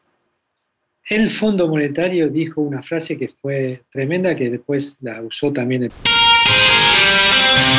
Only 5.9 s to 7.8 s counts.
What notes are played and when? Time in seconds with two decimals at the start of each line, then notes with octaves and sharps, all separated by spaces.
6.06 A#4
6.47 G#4 C5
6.68 G#4 A#4
6.95 G3
7.32 C4
7.57 C3